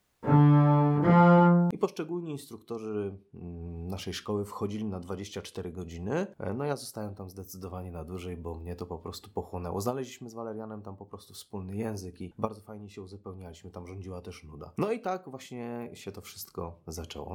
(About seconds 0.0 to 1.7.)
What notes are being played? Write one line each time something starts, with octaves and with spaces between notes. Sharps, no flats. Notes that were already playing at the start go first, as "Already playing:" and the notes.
D3
F3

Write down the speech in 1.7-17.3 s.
I poszczególni instruktorzy mm, naszej szkoły wchodzili na 24 godziny. E, no ja zostałem tam zdecydowanie na dłużej, bo mnie to po prostu pochłonęło. Znaleźliśmy z Walerianem tam po prostu wspólny język i bardzo fajnie się uzupełnialiśmy. Tam rządziła też nuda. No i tak właśnie się to wszystko zaczęło.